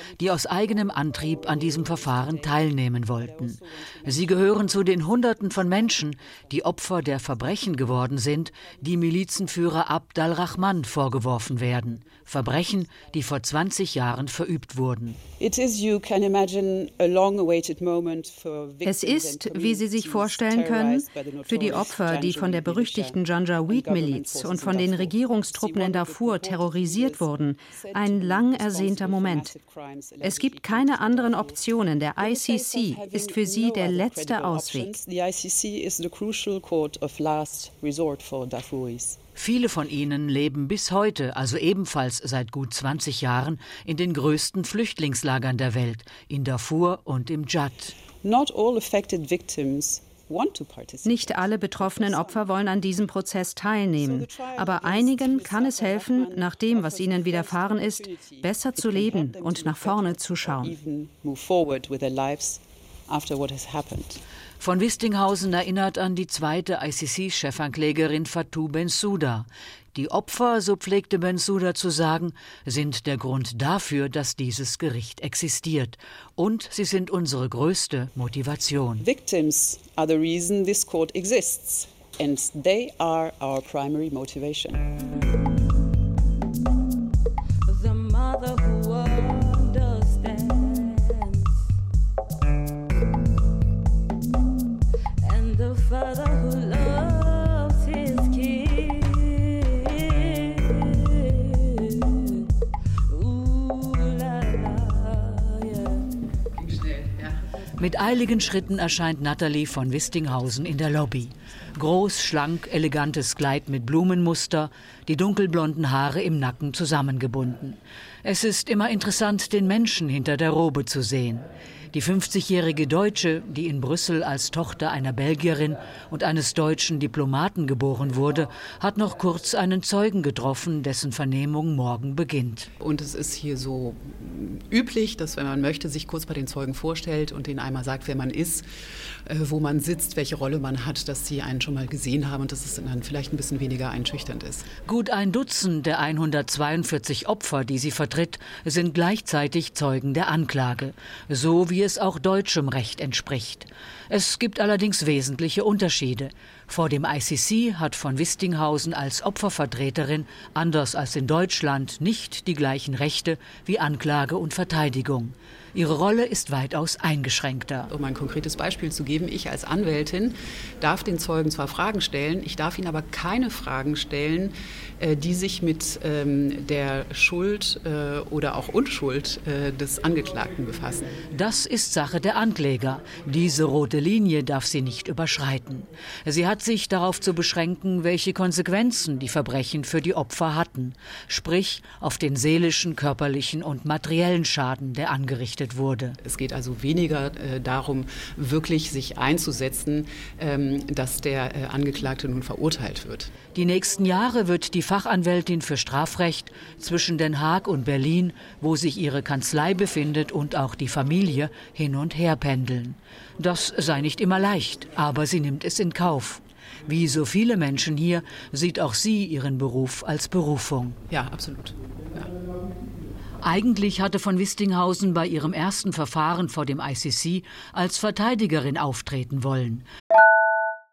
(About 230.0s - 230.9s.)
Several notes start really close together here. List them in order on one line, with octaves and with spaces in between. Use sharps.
E5 A5 F#6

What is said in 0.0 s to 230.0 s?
die aus eigenem Antrieb an diesem Verfahren teilnehmen wollten. Sie gehören zu den Hunderten von Menschen, die Opfer der Verbrechen geworden sind, die Milizenführer Abd al-Rahman vorgeworfen werden. Verbrechen, die vor 20 Jahren verübt wurden. Es ist, wie Sie sich vorstellen können, für die Opfer, die von der berüchtigten Janjaweed-Miliz und von den Regierungstruppen in Darfur terrorisiert wurden, ein lang ersehnter Moment. Es gibt keine anderen Optionen. Der ICC ist für sie der letzte Ausweg. Viele von ihnen leben bis heute, also ebenfalls seit gut 20 Jahren, in den größten Flüchtlingslagern der Welt, in Darfur und im Dschad. Not all affected victims nicht alle betroffenen Opfer wollen an diesem Prozess teilnehmen, aber einigen kann es helfen, nach dem, was ihnen widerfahren ist, besser zu leben und nach vorne zu schauen. Von Wistinghausen erinnert an die zweite ICC-Chefanklägerin Fatou Bensouda. Die Opfer, so pflegte Bensouda zu sagen, sind der Grund dafür, dass dieses Gericht existiert. Und sie sind unsere größte Motivation. Victims are the reason this court exists. And they are our primary motivation. Mit eiligen Schritten erscheint Natalie von Wistinghausen in der Lobby. Groß, schlank, elegantes Kleid mit Blumenmuster, die dunkelblonden Haare im Nacken zusammengebunden. Es ist immer interessant, den Menschen hinter der Robe zu sehen. Die 50-jährige Deutsche, die in Brüssel als Tochter einer Belgierin und eines deutschen Diplomaten geboren wurde, hat noch kurz einen Zeugen getroffen, dessen Vernehmung morgen beginnt. Und es ist hier so üblich, dass wenn man möchte, sich kurz bei den Zeugen vorstellt und ihnen einmal sagt, wer man ist, äh, wo man sitzt, welche Rolle man hat, dass sie einen schon mal gesehen haben und dass es dann vielleicht ein bisschen weniger einschüchternd ist. Gut ein Dutzend der 142 Opfer, die sie vertritt, sind gleichzeitig Zeugen der Anklage, so wie wie es auch deutschem Recht entspricht. Es gibt allerdings wesentliche Unterschiede. Vor dem ICC hat von Wistinghausen als Opfervertreterin, anders als in Deutschland, nicht die gleichen Rechte wie Anklage und Verteidigung. Ihre Rolle ist weitaus eingeschränkter. Um ein konkretes Beispiel zu geben, ich als Anwältin darf den Zeugen zwar Fragen stellen, ich darf ihn aber keine Fragen stellen, äh, die sich mit ähm, der Schuld äh, oder auch Unschuld äh, des Angeklagten befassen. Das ist Sache der Ankläger. Diese rote Linie darf sie nicht überschreiten. Sie hat sich darauf zu beschränken, welche Konsequenzen die Verbrechen für die Opfer hatten, sprich auf den seelischen, körperlichen und materiellen Schaden, der angerichtet wurde. Es geht also weniger äh, darum, wirklich sich einzusetzen, ähm, dass der äh, Angeklagte nun verurteilt wird. Die nächsten Jahre wird die Fachanwältin für Strafrecht zwischen Den Haag und Berlin, wo sich ihre Kanzlei befindet und auch die Familie, hin und her pendeln. Das sei nicht immer leicht, aber sie nimmt es in Kauf. Wie so viele Menschen hier sieht auch sie ihren Beruf als Berufung. Ja, absolut. Ja. Eigentlich hatte von Wistinghausen bei ihrem ersten Verfahren vor dem ICC als Verteidigerin auftreten wollen.